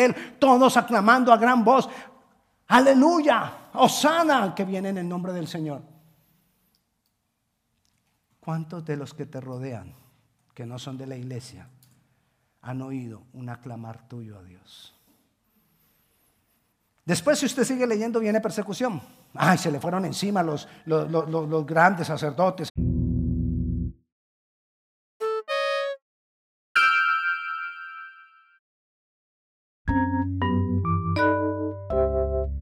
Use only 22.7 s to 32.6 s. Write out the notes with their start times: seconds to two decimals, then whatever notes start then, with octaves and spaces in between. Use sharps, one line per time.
22.78 A#1 E2 B2
25.21 A4
25.49 C#5 D#5
26.75 E6 F6 G6 D7
29.88 F#2 C4 C#4 A#5 G#6
30.42 G2 F#3 B3
30.83 E3 D6
31.16 D#4 A4 D5 B5 F#6
31.90 C#2 G4 C5 E5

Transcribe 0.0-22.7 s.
él, todos aclamando a gran voz. Aleluya, Osana, que viene en el nombre del Señor. ¿Cuántos de los que te rodean, que no son de la iglesia, han oído un aclamar tuyo a Dios? Después, si usted sigue leyendo, viene persecución. Ay, se le fueron encima los, los, grandes sacerdotes